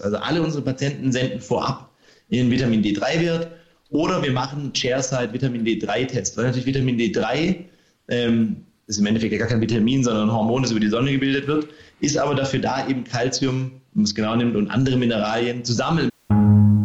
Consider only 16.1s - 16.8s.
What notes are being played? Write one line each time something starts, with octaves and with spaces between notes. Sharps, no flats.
G#2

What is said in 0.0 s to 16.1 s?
Also alle unsere Patienten senden vorab ihren Vitamin D3-Wert oder wir machen Chairside Vitamin D3-Test, weil natürlich Vitamin D3 ähm, ist im Endeffekt ja gar kein Vitamin, sondern ein Hormon, das über die Sonne gebildet wird, ist aber dafür da, eben Kalzium, wenn man es genau nimmt, und andere Mineralien zusammen